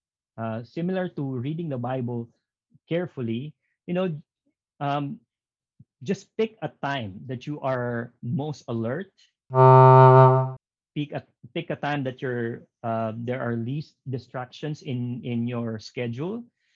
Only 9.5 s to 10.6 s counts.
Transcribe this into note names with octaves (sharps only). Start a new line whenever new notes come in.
C3